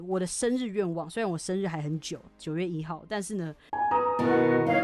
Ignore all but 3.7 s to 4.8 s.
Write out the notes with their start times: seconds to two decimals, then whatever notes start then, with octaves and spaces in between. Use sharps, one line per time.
3.73 G#5
3.91 B4 A#5 D#6
4.19 B2 D#3 B3 E4 F#4
4.67 D#4 C#5 F5